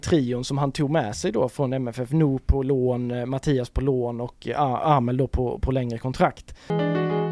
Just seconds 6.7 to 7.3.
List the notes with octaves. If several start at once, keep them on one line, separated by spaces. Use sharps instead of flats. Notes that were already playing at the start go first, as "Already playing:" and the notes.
Already playing: E3 G#3
D4
F#4
G#3